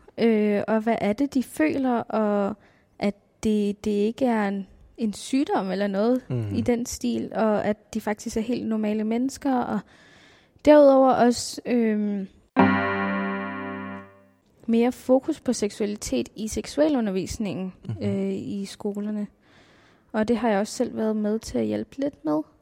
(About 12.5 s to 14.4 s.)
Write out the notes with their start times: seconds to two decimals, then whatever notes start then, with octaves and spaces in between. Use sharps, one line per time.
12.56 G2 C4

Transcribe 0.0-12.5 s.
øh, og hvad er det, de føler, og at det, det ikke er en, en sygdom eller noget Mm. i den stil, og at de faktisk er helt normale mennesker, og derudover også øh,